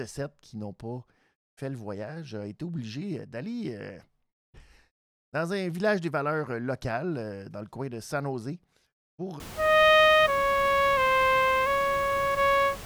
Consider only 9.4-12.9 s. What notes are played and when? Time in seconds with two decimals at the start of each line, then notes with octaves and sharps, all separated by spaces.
9.59 D#5
10.28 C#5
10.97 C5
11.67 C#5
12.36 C#5